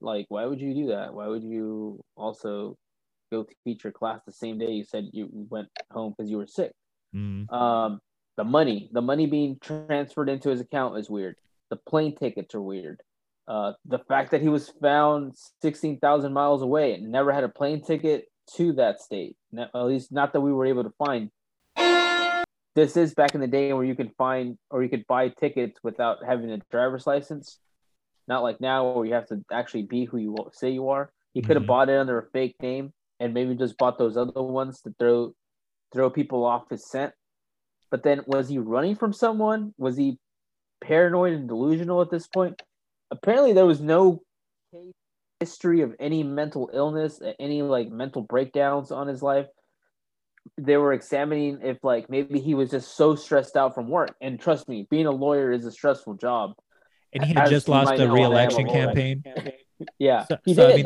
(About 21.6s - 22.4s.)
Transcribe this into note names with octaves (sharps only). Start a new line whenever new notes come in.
F4